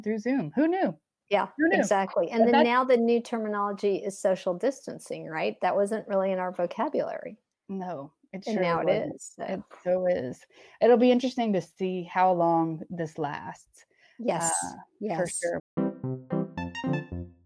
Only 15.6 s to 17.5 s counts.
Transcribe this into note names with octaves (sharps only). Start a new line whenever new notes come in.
E3 G3 C4
C3
E3 G3 C4
F2 A5
A#5
D3 F3 C4
A5
F2